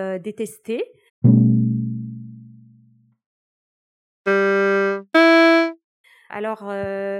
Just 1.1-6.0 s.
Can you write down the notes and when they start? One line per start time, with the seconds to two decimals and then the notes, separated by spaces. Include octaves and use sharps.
1.24 B2 G3 A3 C#4
4.27 G3
5.15 E4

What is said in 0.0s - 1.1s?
détester.